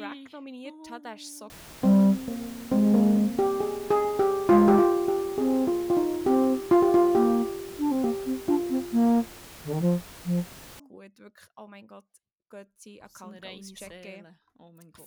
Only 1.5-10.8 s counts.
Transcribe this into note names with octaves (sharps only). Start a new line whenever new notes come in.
G3 C4
A#3
G#3 C4
A#3
C4
G4
G#4
G#4
G4
G#3 F4
G4
F4
G4
C4 G#4
F4
F4
D#4
C4 G4
F4
G4
F4
A#3 G4
D4
C4
A#3 G4
C4
D4 F4
C4
A#3
D3
D#3
F3
F3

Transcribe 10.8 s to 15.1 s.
gut, wirklich, oh mein Gott, geht sein So Account reine auschecken. Oh mein Gott.